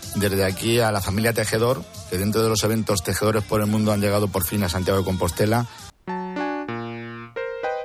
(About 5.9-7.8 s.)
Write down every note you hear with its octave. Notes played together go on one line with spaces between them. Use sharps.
F#3 A5
D4 F#4 G#5
A#2
A#4 C5
B4 C5 D#5 G5